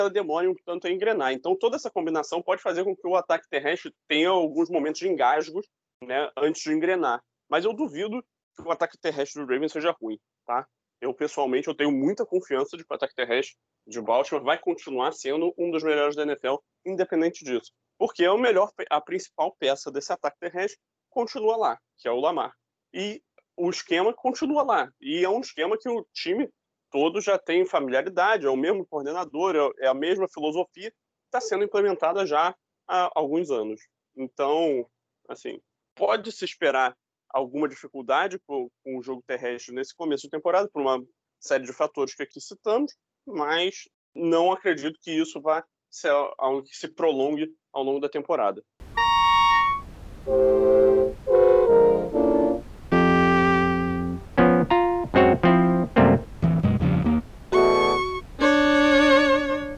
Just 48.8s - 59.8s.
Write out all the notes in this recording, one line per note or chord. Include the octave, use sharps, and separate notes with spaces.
A#5 C#6
A2 G4 C5
F#4 G#4 B4 C5
D3 F3 G#3 A#4
A#3 C#4 D4 E4 F4 A4
F2 G4
F3 B3 C#4
F4 A#5
F#2 G#3 C4 F#4 C#5
F3 C4 E4
F#2 C3 G3 A3 A#3 C4
D1 E3
F#2 B2 G#3
E2 G2 C#3 F3
D#2 A#3
E2 B2 A3 F#4 C#6
D4 C#5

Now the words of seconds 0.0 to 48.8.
ela demore um tanto a engrenar. Então, toda essa combinação pode fazer com que o ataque terrestre tenha alguns momentos de engasgos né, antes de engrenar. Mas eu duvido que o ataque terrestre do Ravens seja ruim, tá? Eu, pessoalmente, eu tenho muita confiança de que o ataque terrestre de Baltimore vai continuar sendo um dos melhores da NFL, independente disso. Porque é o melhor, a principal peça desse ataque terrestre continua lá, que é o Lamar. E o esquema continua lá. E é um esquema que o time todo já tem familiaridade, é o mesmo coordenador, é, é a mesma filosofia, está sendo implementada já há alguns anos. Então, assim, pode se esperar alguma dificuldade com, com o jogo terrestre nesse começo de temporada, por uma série de fatores que aqui citamos, mas não acredito que isso vá ser algo que se prolongue ao longo da temporada.